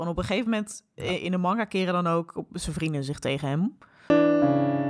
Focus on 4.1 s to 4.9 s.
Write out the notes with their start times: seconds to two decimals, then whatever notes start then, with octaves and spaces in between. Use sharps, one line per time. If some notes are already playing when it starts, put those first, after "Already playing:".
Already playing: E3 D4
4.42 C#3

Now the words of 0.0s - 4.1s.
En op een gegeven moment in de manga keren dan ook zijn vrienden zich tegen hem.